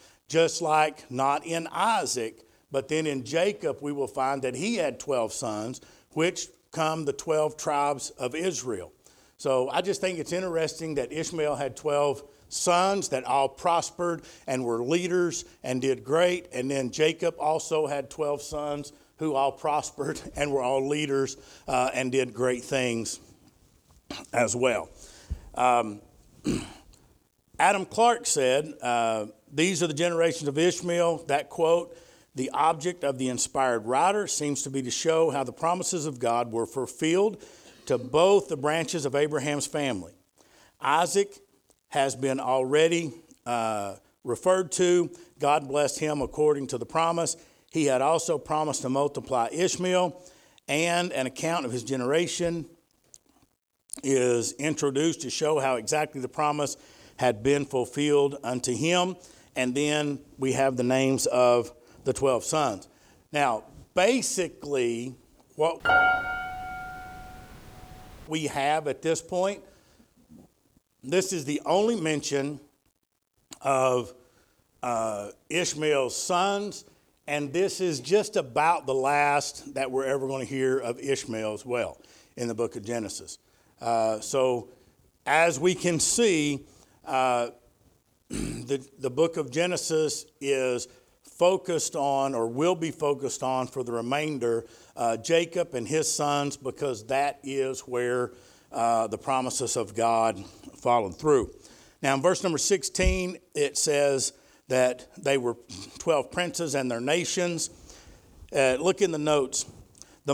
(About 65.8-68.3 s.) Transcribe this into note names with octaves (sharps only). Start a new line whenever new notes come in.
F#5 F6